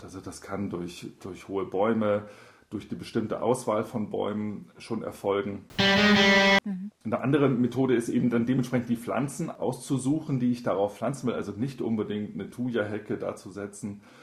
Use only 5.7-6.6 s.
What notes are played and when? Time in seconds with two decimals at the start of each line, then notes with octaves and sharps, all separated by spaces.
5.80 G3
5.97 G#3
6.16 G3